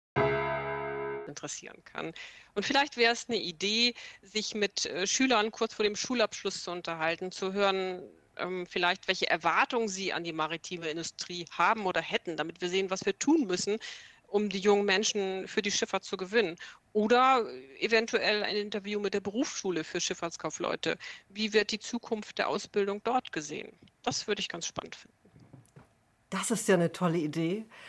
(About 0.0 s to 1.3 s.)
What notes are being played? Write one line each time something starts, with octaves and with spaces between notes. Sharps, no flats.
C#2 G#4 E5